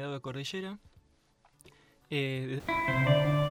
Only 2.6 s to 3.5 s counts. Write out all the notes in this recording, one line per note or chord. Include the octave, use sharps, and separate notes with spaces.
E4
C3 C5
C3
D3 D5
D3